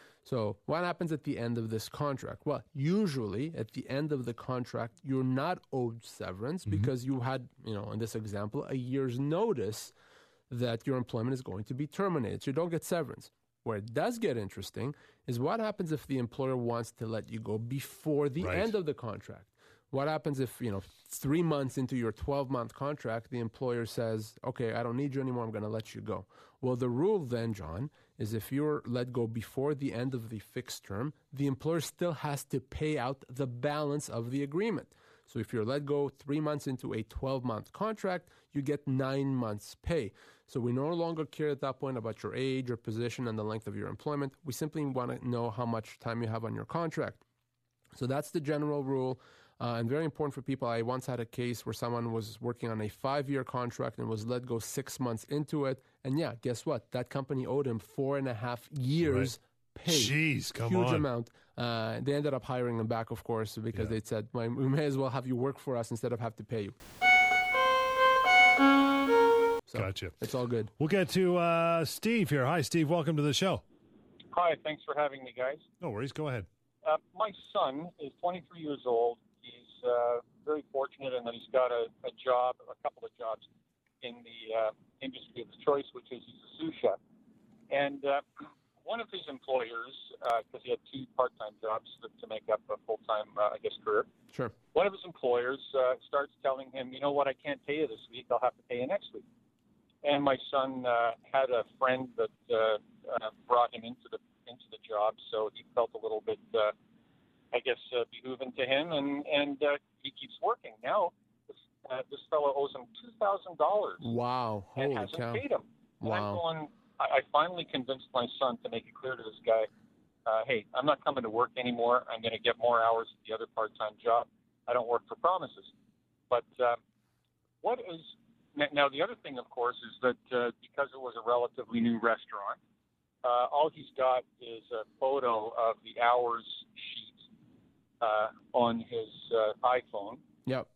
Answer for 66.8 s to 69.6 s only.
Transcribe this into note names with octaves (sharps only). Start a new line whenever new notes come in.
F#5
C5
C5
F#5
C#4
A#4